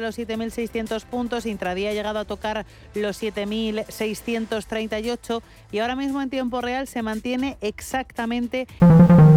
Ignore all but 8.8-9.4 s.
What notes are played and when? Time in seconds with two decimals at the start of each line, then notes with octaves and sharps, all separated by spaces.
8.82 F3
8.90 E3
8.99 F3
9.09 F3
9.18 D#3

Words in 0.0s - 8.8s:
los 7.600 puntos, intradía ha llegado a tocar los 7.638 y ahora mismo en tiempo real se mantiene exactamente